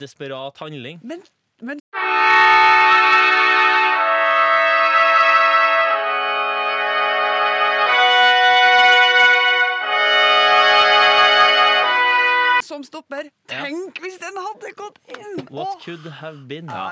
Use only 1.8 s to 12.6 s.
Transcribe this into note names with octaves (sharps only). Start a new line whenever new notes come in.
D#4 F#4 A4
D#4 A4 C#5 E5
A3 C#4 G#4 D#5 F#5
F#4 B4 F#5
A3 C#4 G#4 D#5 F#5
D#4 F#4 B4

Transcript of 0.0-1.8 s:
desperat handling. men, men